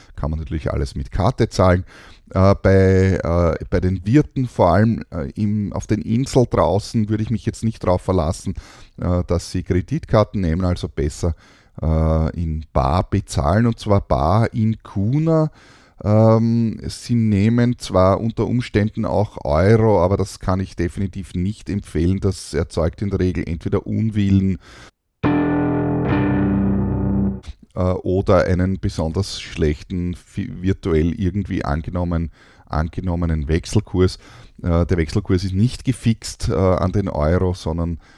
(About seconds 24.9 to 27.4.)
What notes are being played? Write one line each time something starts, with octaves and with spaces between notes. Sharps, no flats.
E1 D4
C2 G2 B2 D4